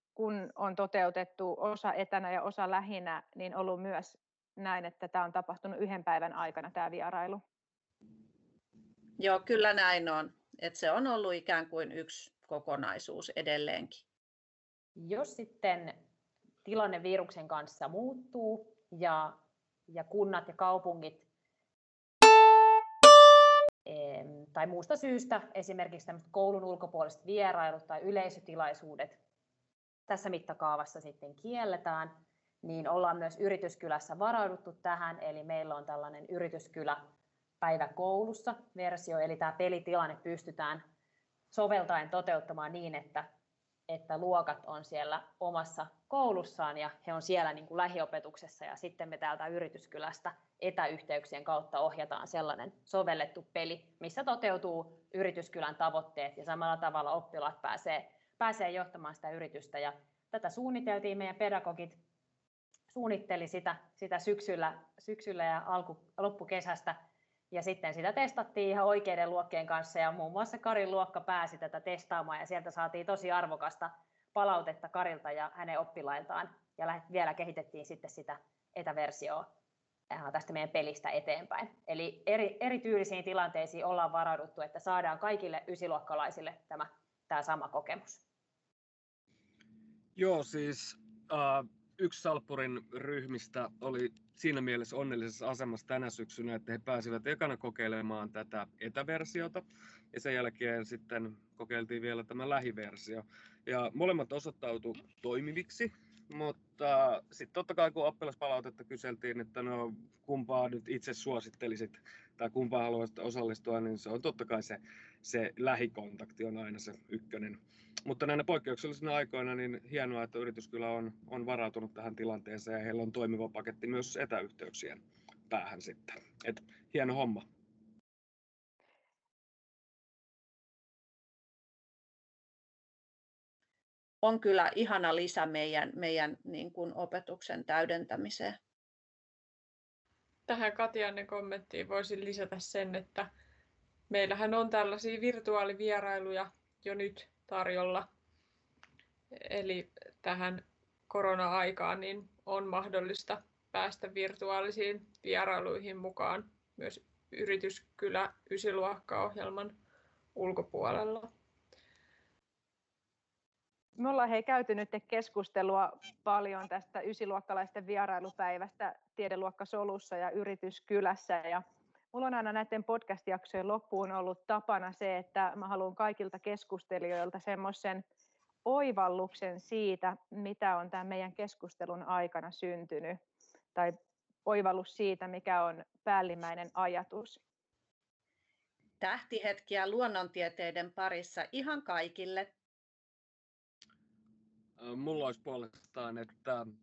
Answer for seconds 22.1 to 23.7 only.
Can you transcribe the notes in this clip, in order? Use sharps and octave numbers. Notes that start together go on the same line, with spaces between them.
A4
D5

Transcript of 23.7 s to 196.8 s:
tai muusta syystä esimerkiksi koulun ulkopuoliset vierailut tai yleisötilaisuudet tässä mittakaavassa sitten kielletään, niin ollaan myös yrityskylässä varauduttu tähän, eli meillä on tällainen yrityskylä päivä koulussa versio, eli tämä pelitilanne pystytään soveltaen toteuttamaan niin, että että luokat on siellä omassa koulussaan ja he on siellä niin kuin lähiopetuksessa. Ja sitten me täältä yrityskylästä etäyhteyksien kautta ohjataan sellainen sovellettu peli, missä toteutuu yrityskylän tavoitteet ja samalla tavalla oppilaat pääsee, pääsee johtamaan sitä yritystä ja tätä suunniteltiin, meidän pedagogit suunnitteli sitä, sitä syksyllä, syksyllä ja alku, loppukesästä ja sitten sitä testattiin ihan oikeiden luokkien kanssa ja muun muassa Karin luokka pääsi tätä testaamaan ja sieltä saatiin tosi arvokasta palautetta Karilta ja hänen oppilailtaan. Ja vielä kehitettiin sitten sitä etäversioa tästä meidän pelistä eteenpäin. Eli eri, eri tyylisiin tilanteisiin ollaan varauduttu, että saadaan kaikille ysiluokkalaisille tämä, tämä sama kokemus. Joo, siis äh, yksi Salppurin ryhmistä oli siinä mielessä onnellisessa asemassa tänä syksynä, että he pääsivät ekana kokeilemaan tätä etäversiota ja sen jälkeen sitten kokeiltiin vielä tämä lähiversio. Ja molemmat osoittautu toimiviksi, mutta sitten totta kai kun oppilaspalautetta kyseltiin, että no kumpaa nyt itse suosittelisit tai kumpaa haluaisit osallistua, niin se on totta kai se, se lähikontakti on aina se ykkönen. Mutta näinä poikkeuksellisina aikoina niin hienoa, että yritys kyllä on, on varautunut tähän tilanteeseen ja heillä on toimiva paketti myös etäyhteyksien päähän sitten. Et hieno homma. On kyllä ihana lisä meidän, meidän niin kuin opetuksen täydentämiseen. Tähän Katianne kommenttiin voisin lisätä sen, että meillähän on tällaisia virtuaalivierailuja jo nyt tarjolla. Eli tähän korona-aikaan niin on mahdollista päästä virtuaalisiin vierailuihin mukaan myös Yrityskylä ysiluokka-ohjelman ulkopuolella. Me ollaan hei käyty nyt keskustelua paljon tästä ysiluokkalaisten vierailupäivästä tiedeluokka Solussa ja Yrityskylässä. Ja mulla on aina näiden podcast-jaksojen loppuun ollut tapana se, että mä haluan kaikilta keskustelijoilta semmoisen oivalluksen siitä, mitä on tämän meidän keskustelun aikana syntynyt, tai oivallus siitä, mikä on päällimmäinen ajatus. Tähtihetkiä luonnontieteiden parissa ihan kaikille Mulla olisi puolestaan, että